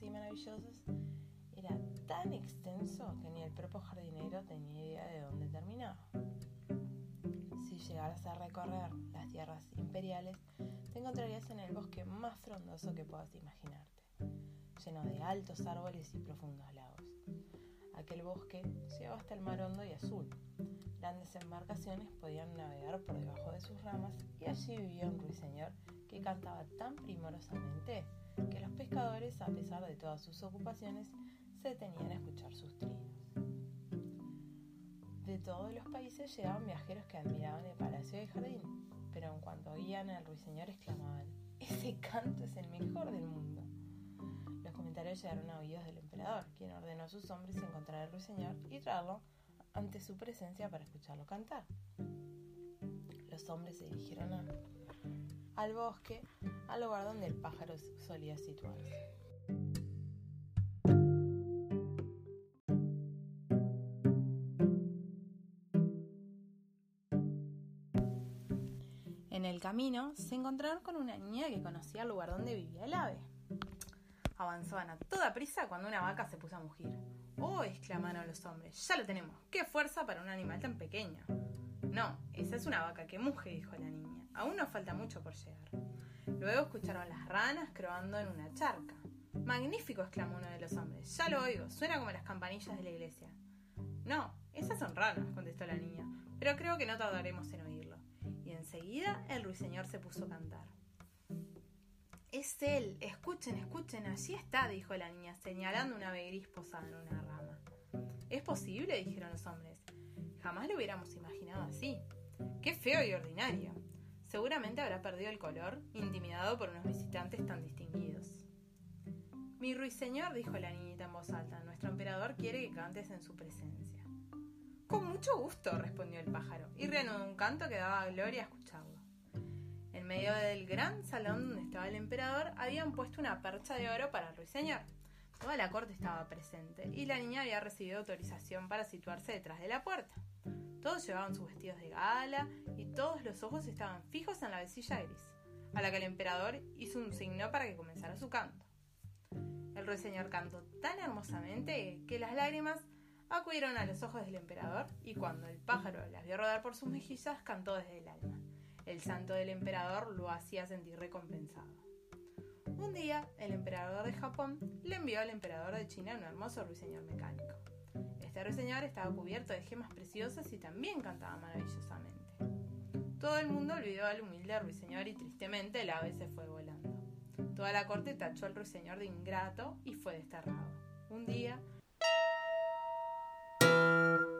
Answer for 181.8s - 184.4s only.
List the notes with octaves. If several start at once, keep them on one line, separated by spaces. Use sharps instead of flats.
E5 A#5
E3 F6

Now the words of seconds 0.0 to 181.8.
y maravillosos era tan extenso que ni el propio jardinero tenía idea de dónde terminaba. Si llegaras a recorrer las tierras imperiales, te encontrarías en el bosque más frondoso que puedas imaginarte, lleno de altos árboles y profundos lagos. Aquel bosque llegaba hasta el mar hondo y azul. Grandes embarcaciones podían navegar por debajo de sus ramas y allí vivía un ruiseñor que cantaba tan primorosamente que los pescadores, a pesar de todas sus ocupaciones, se detenían a escuchar sus trinos. De todos los países llegaban viajeros que admiraban el palacio y el jardín, pero en cuanto oían al ruiseñor exclamaban, ese canto es el mejor del mundo. Los comentarios llegaron a oídos del emperador, quien ordenó a sus hombres encontrar al ruiseñor y traerlo ante su presencia para escucharlo cantar. Los hombres se dirigieron al bosque, al lugar donde el pájaro solía situarse. En el camino se encontraron con una niña que conocía el lugar donde vivía el ave. Avanzaban a toda prisa cuando una vaca se puso a mugir. ¡Oh! exclamaron los hombres. ¡Ya lo tenemos! ¡Qué fuerza para un animal tan pequeño! No, esa es una vaca que muge, dijo la niña. Aún nos falta mucho por llegar. Luego escucharon las ranas croando en una charca. Magnífico, exclamó uno de los hombres. Ya lo oigo, suena como las campanillas de la iglesia. No, esas son ranas, contestó la niña, pero creo que no tardaremos en oírlo. Enseguida el ruiseñor se puso a cantar. Es él, escuchen, escuchen, allí está, dijo la niña, señalando un ave gris posada en una rama. ¿Es posible? dijeron los hombres. Jamás lo hubiéramos imaginado así. Qué feo y ordinario. Seguramente habrá perdido el color, intimidado por unos visitantes tan distinguidos. Mi ruiseñor, dijo la niñita en voz alta, nuestro emperador quiere que cantes en su presencia. Con mucho gusto, respondió el pájaro, y reanudó un canto que daba gloria escucharlo. En medio del gran salón donde estaba el emperador habían puesto una percha de oro para el ruiseñor. Toda la corte estaba presente y la niña había recibido autorización para situarse detrás de la puerta. Todos llevaban sus vestidos de gala y todos los ojos estaban fijos en la vecilla gris, a la que el emperador hizo un signo para que comenzara su canto. El ruiseñor cantó tan hermosamente que las lágrimas acudieron a los ojos del emperador y cuando el pájaro las vio rodar por sus mejillas cantó desde el alma. El santo del emperador lo hacía sentir recompensado. Un día, el emperador de Japón le envió al emperador de China un hermoso ruiseñor mecánico. Este ruiseñor estaba cubierto de gemas preciosas y también cantaba maravillosamente. Todo el mundo olvidó al humilde ruiseñor y tristemente el ave se fue volando. Toda la corte tachó al ruiseñor de ingrato y fue desterrado. Un día,